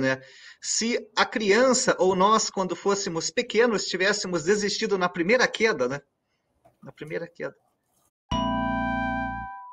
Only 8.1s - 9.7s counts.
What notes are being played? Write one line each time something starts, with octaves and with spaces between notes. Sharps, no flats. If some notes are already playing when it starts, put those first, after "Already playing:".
A#1 G#3 A#3 C4 E5 G5 B5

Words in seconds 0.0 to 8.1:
né? Se a criança ou nós, quando fôssemos pequenos, tivéssemos desistido na primeira queda, né? Na primeira queda.